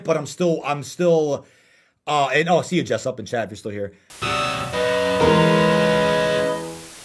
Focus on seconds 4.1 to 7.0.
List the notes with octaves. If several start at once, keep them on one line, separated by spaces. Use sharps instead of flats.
C3 F#3 F#4 D5 D#6 E6
F#2 B4 D#5
E2 G#3 C#4 F4 A#4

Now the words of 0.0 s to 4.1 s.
But I'm still, I'm still, uh, and oh, see you, Jess, up in chat if you're still here.